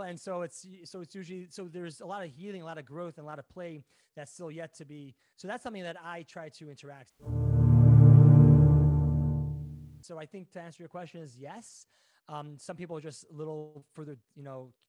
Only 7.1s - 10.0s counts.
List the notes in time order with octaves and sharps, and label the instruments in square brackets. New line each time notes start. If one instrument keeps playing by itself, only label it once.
[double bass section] D#2 A#2 D3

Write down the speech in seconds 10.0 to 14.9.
So I think to answer your question is yes. Um, some people are just a little further, you know,